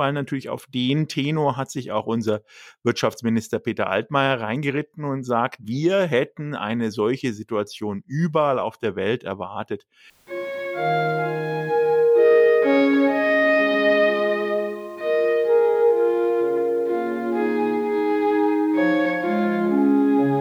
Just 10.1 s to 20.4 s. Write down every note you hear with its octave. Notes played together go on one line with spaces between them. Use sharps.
F4 C#5
D#3 F5
F4 G#5
A#4
G#4 D#5
C#4 C#5
C#4 D#5
G#3
F4
F4
A#4 D#5
G#4 A#4
F4 A#4
C#3
A#3 F4
D#4 G#4
D#4 G#4
D#4
F3 C#5
G#3 F4
C#4 G#4
C#3